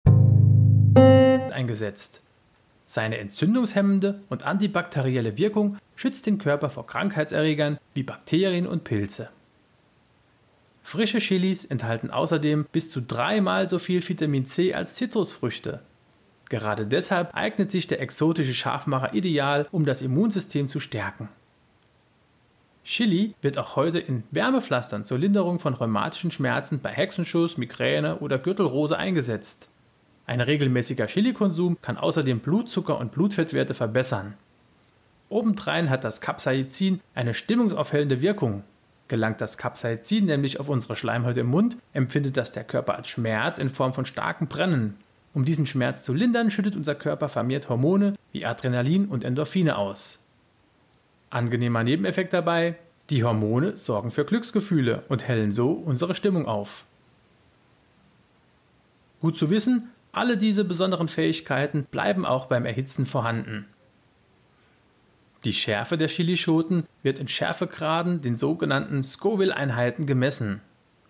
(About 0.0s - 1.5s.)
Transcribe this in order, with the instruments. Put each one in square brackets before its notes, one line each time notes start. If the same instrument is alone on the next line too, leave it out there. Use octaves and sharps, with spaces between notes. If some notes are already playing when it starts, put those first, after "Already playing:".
[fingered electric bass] G#2 C3 D#3
[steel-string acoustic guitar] C4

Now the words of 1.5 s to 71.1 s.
eingesetzt. Seine entzündungshemmende und antibakterielle Wirkung schützt den Körper vor Krankheitserregern wie Bakterien und Pilze. Frische Chilis enthalten außerdem bis zu dreimal so viel Vitamin C als Zitrusfrüchte. Gerade deshalb eignet sich der exotische Scharfmacher ideal, um das Immunsystem zu stärken. Chili wird auch heute in Wärmepflastern zur Linderung von rheumatischen Schmerzen bei Hexenschuss, Migräne oder Gürtelrose eingesetzt. Ein regelmäßiger Chilikonsum kann außerdem Blutzucker und Blutfettwerte verbessern. Obendrein hat das Capsaicin eine stimmungsaufhellende Wirkung. Gelangt das Capsaicin nämlich auf unsere Schleimhäute im Mund, empfindet das der Körper als Schmerz in Form von starkem Brennen. Um diesen Schmerz zu lindern, schüttet unser Körper vermehrt Hormone wie Adrenalin und Endorphine aus. Angenehmer Nebeneffekt dabei, die Hormone sorgen für Glücksgefühle und hellen so unsere Stimmung auf. Gut zu wissen, alle diese besonderen Fähigkeiten bleiben auch beim Erhitzen vorhanden. Die Schärfe der Chilischoten wird in Schärfegraden, den sogenannten Scoville-Einheiten, gemessen.